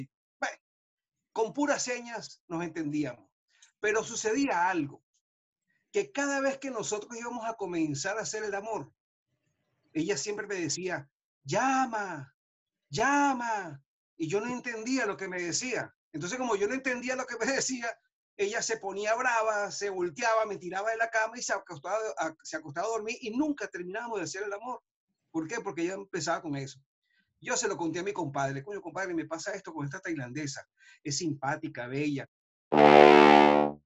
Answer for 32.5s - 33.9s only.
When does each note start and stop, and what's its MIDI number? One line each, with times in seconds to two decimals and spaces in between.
32.74 33.66 38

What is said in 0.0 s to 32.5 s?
Y bueno, con puras señas nos entendíamos. Pero sucedía algo, que cada vez que nosotros íbamos a comenzar a hacer el amor, ella siempre me decía, llama, llama. Y yo no entendía lo que me decía. Entonces, como yo no entendía lo que me decía, ella se ponía brava, se volteaba, me tiraba de la cama y se acostaba, se acostaba a dormir y nunca terminábamos de hacer el amor. ¿Por qué? Porque ella empezaba con eso. Yo se lo conté a mi compadre, coño, compadre, me pasa esto con esta tailandesa. Es simpática, bella,